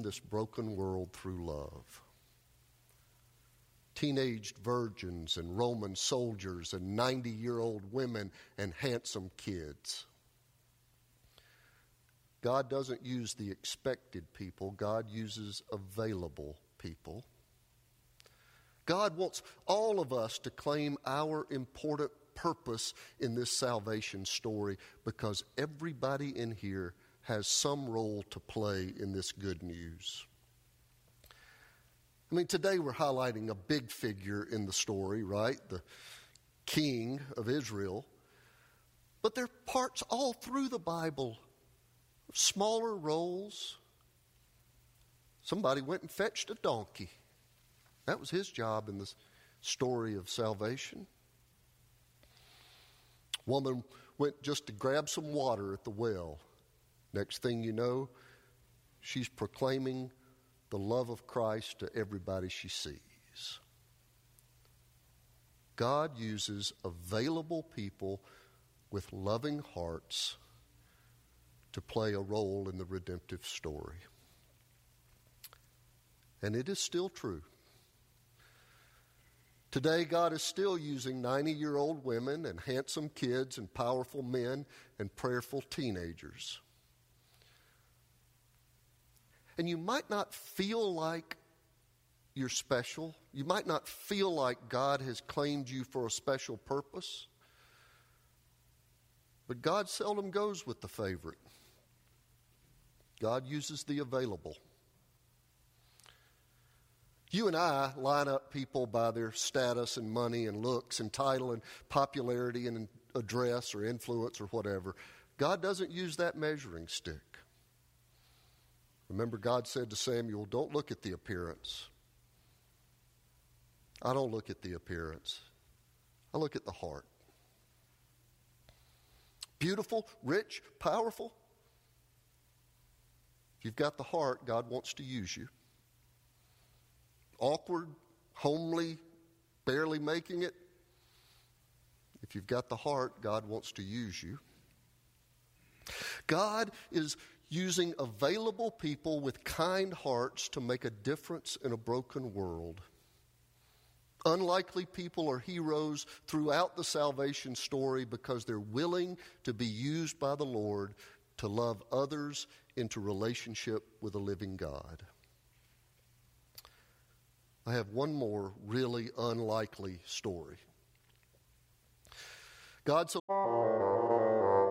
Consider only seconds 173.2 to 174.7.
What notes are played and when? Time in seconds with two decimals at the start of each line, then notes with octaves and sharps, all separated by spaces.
173.29 G3
173.45 A#2
173.63 A2
173.80 G2
173.96 A#2
174.09 A#2
174.18 A2
174.41 G2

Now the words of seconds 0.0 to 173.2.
this broken world through love. Teenaged virgins and Roman soldiers and 90 year old women and handsome kids. God doesn't use the expected people, God uses available people. God wants all of us to claim our important purpose in this salvation story because everybody in here has some role to play in this good news. I mean, today we're highlighting a big figure in the story, right? The king of Israel. But there are parts all through the Bible, smaller roles. Somebody went and fetched a donkey. That was his job in the story of salvation. Woman went just to grab some water at the well. Next thing you know, she's proclaiming the love of Christ to everybody she sees. God uses available people with loving hearts to play a role in the redemptive story. And it is still true. Today, God is still using 90 year old women and handsome kids and powerful men and prayerful teenagers. And you might not feel like you're special. You might not feel like God has claimed you for a special purpose. But God seldom goes with the favorite. God uses the available. You and I line up people by their status and money and looks and title and popularity and address or influence or whatever. God doesn't use that measuring stick. Remember, God said to Samuel, Don't look at the appearance. I don't look at the appearance, I look at the heart. Beautiful, rich, powerful. If you've got the heart, God wants to use you. Awkward, homely, barely making it. If you've got the heart, God wants to use you. God is using available people with kind hearts to make a difference in a broken world. Unlikely people are heroes throughout the salvation story because they're willing to be used by the Lord to love others into relationship with a living God. I have one more really unlikely story. God so